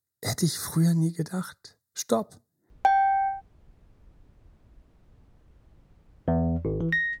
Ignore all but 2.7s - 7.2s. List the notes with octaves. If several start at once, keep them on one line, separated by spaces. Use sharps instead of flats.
G5
E2
G#1
E3
A#6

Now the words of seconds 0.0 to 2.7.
hätte ich früher nie gedacht. Stopp.